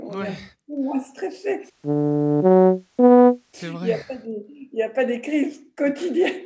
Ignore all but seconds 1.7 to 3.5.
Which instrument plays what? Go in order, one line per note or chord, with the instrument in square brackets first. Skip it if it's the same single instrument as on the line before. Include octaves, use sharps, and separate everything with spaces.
[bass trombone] D3
F#3
B3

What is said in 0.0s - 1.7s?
On est moins stressé.